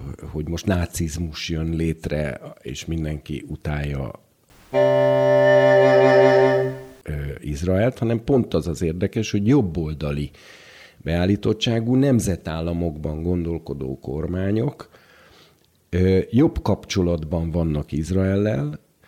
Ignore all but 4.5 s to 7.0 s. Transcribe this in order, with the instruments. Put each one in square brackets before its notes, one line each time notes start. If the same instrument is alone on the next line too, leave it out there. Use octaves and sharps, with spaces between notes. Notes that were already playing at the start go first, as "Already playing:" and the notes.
[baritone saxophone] C3 [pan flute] D5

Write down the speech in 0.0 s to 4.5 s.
hogy most nácizmus jön létre, és mindenki utálja